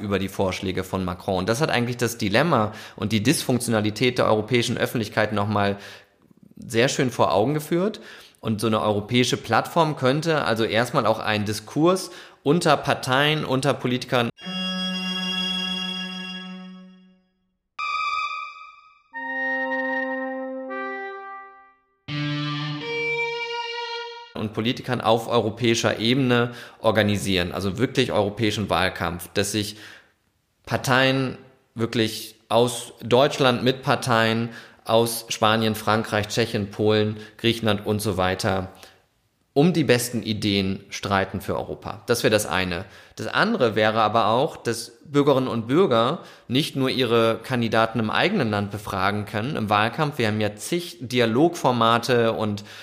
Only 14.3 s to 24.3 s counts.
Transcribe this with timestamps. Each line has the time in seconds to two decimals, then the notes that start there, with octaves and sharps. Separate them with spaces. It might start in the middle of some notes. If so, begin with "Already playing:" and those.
14.42 F#3 G#6 F7
17.79 D6 D#6
19.15 C4 A#5
20.70 G4
22.09 D3
22.82 A#4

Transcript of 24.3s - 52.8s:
und Politikern auf europäischer Ebene organisieren. Also wirklich europäischen Wahlkampf, dass sich Parteien wirklich aus Deutschland mit Parteien aus Spanien, Frankreich, Tschechien, Polen, Griechenland und so weiter um die besten Ideen streiten für Europa. Das wäre das eine. Das andere wäre aber auch, dass Bürgerinnen und Bürger nicht nur ihre Kandidaten im eigenen Land befragen können im Wahlkampf. Wir haben ja zig Dialogformate und